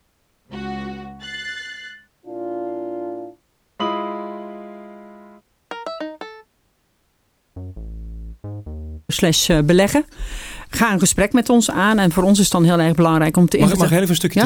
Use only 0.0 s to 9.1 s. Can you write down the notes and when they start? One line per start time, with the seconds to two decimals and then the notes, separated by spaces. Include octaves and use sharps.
0.49 C#2 F#4
1.21 F#6 A6 C7
2.26 A#2 D4 E4 F4
3.80 G#3 E4 F4 B5 D#6 F#7
5.71 A#4
5.86 E5
6.00 D#4
6.21 A4
7.56 F#2
7.76 A1
8.44 G#2
8.66 D#2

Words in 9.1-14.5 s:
slash beleggen. Ga een gesprek met ons aan. En voor ons is het dan heel erg belangrijk om te... Mag, mag ik even een stukje ja?